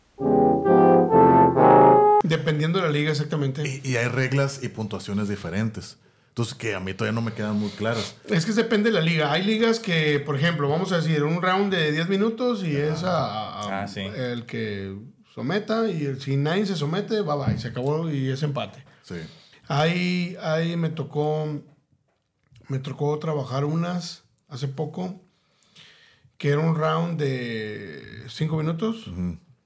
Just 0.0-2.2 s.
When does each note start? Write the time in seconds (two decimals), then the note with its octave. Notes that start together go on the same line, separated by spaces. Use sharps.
0.19 E2 C#3 E3 G#3 B3 G4
0.64 G#2 F3 G#3 B3 G4
1.10 E2 C3 F3 A3 A4
1.55 C3 D#3 F#3 A#3 G#4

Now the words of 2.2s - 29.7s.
dependiendo de la liga exactamente. Y, y hay reglas y puntuaciones diferentes. Entonces, que a mí todavía no me quedan muy claras. Es que depende de la liga. Hay ligas que, por ejemplo, vamos a decir, un round de 10 minutos y es a, a- Ah, sí. el que someta y el- si nadie se somete, bye bye, se acabó y es empate. Sí. Ahí, ahí me tocó, me tocó trabajar unas hace poco, que era un round de 5 minutos